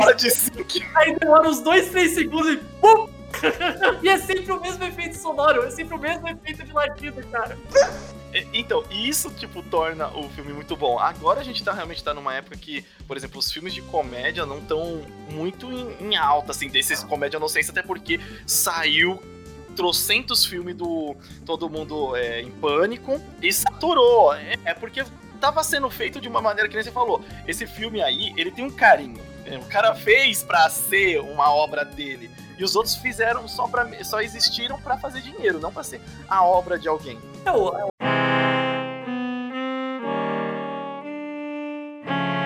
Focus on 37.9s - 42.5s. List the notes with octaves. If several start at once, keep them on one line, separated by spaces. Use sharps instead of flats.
C3 E3 G#3 C4
B3
C4
D#3 G3 A#3 C#4
C#4
D4
C#3 F3 A3 C#4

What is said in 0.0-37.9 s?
Fora de sync. Aí demora uns 2, 3 segundos e pum! e é sempre o mesmo efeito sonoro, é sempre o mesmo efeito de latido, cara. Então, isso, tipo, torna o filme muito bom. Agora a gente tá realmente tá numa época que, por exemplo, os filmes de comédia não estão muito em, em alta, assim, desses comédia inocência, até porque saiu trocentos filmes do Todo Mundo é, em Pânico e saturou. É, é porque tava sendo feito de uma maneira que nem você falou. Esse filme aí, ele tem um carinho. O cara fez pra ser uma obra dele. E os outros fizeram só para só existiram pra fazer dinheiro, não pra ser a obra de alguém.